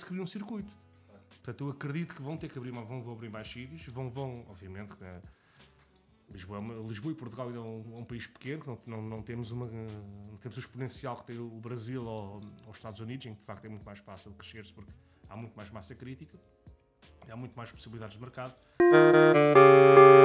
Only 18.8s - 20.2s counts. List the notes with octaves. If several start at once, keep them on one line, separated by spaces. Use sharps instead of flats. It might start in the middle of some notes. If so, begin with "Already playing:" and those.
Already playing: F4
D#3
D#3
D3
C#3 G4
G4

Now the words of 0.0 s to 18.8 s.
se cria um circuito. Portanto, eu acredito que vão ter que abrir, vão, vão abrir mais sítios, vão, vão, obviamente, né? Lisboa, é Lisboa e Portugal ainda é um, um país pequeno, não, não, não temos uma, não temos o exponencial que tem o Brasil ou, os Estados Unidos, em que de facto é muito mais fácil crescer-se porque há muito mais massa crítica. há muito mais possibilidades de mercado,